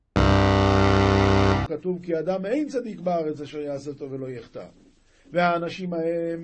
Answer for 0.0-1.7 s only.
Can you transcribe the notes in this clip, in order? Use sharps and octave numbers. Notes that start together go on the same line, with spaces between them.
C2 G2